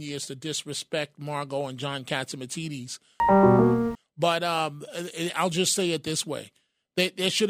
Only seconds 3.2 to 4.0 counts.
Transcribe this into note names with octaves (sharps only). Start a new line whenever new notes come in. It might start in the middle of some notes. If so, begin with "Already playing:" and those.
Already playing: A#5
G3
B2
A#3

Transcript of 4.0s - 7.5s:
But um, I'll just say it this way: there, there should